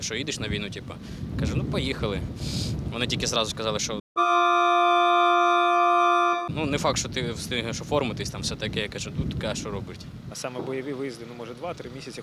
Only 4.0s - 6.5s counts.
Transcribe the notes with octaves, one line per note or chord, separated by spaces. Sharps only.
F4 D6 D#6